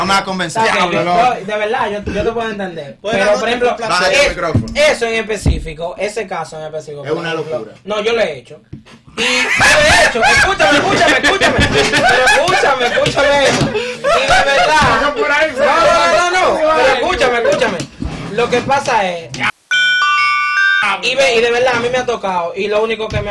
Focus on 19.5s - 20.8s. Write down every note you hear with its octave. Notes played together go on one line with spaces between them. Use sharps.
F#6 D7 G7
D6
C#7
G6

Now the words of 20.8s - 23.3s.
y, ve, y de verdad a mí me ha tocado, y lo único que me-